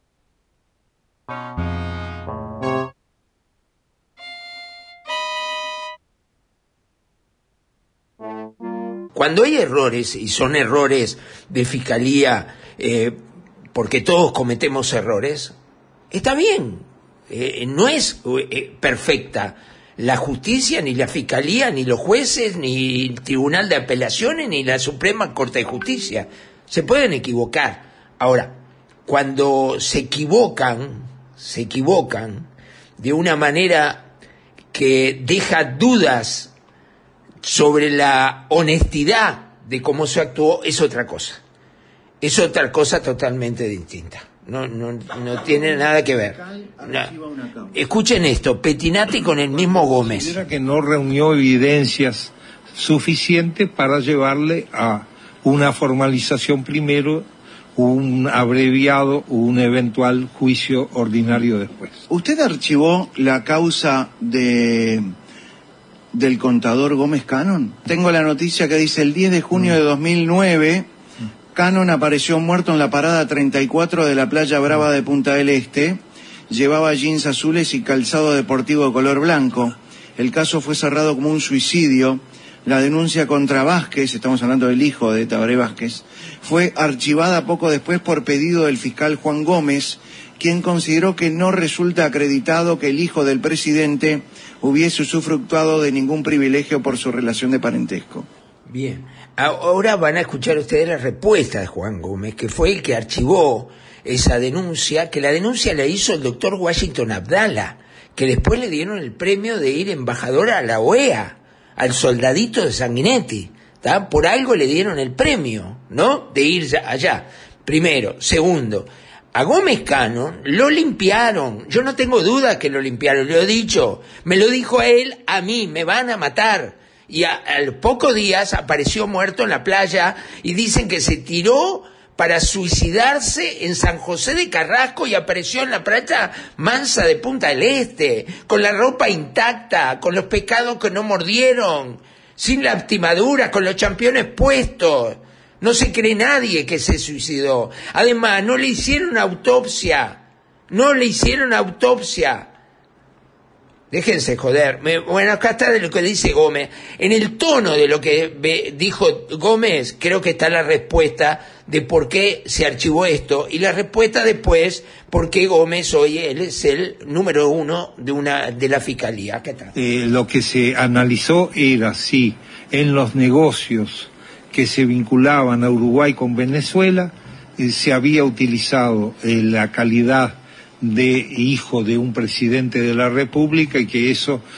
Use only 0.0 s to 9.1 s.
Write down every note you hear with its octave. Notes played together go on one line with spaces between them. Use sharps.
B2 C#4 D#4 F4
F2 F3 G#3 D#4
C#2 A2
C3 C#5
F5
D#5 B5
A2 A3
G3 A#3 F4